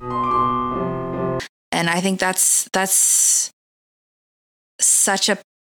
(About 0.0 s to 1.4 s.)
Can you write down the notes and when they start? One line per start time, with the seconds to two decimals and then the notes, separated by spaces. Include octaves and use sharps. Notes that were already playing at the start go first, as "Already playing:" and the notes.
Already playing: B2 D#6
0.10 C6
0.23 D6
0.31 B2 C6
0.71 C3 F3
1.13 C3 F3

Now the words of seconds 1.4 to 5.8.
And i think that's that's such a